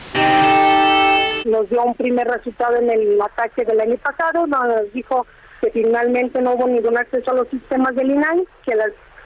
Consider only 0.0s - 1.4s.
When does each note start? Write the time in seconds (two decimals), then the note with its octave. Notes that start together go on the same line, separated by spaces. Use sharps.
0.16 D3 C4 D#4 G4
0.44 A4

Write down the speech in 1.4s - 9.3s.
nos dio un primer resultado en el ataque del año pasado, nos dijo que finalmente no hubo ningún acceso a los sistemas del INAI, que las